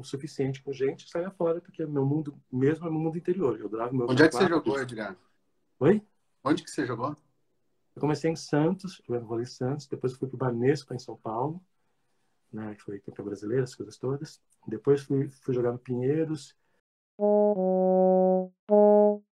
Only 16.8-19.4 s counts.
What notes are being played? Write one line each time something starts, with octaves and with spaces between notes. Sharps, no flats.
G#3
F#3
G#3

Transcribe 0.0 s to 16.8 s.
suficiente com gente e saía fora, porque meu mundo mesmo é meu mundo interior. Eu adorava meu Onde é que você jogou, Edgar? Oi? Onde que você jogou? Eu comecei em Santos, jogando vôlei em Santos, depois fui para o Banespa, em São Paulo, né, que foi campeão brasileiro, as coisas todas. Depois fui, fui jogar no Pinheiros,